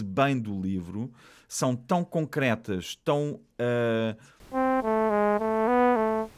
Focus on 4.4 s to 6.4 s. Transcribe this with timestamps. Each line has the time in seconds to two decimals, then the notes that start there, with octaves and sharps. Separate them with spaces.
4.54 C4
4.83 A3
5.10 G#3
5.40 A3
5.68 B3
5.96 A3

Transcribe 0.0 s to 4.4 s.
bem do livro são tão concretas, tão, ah,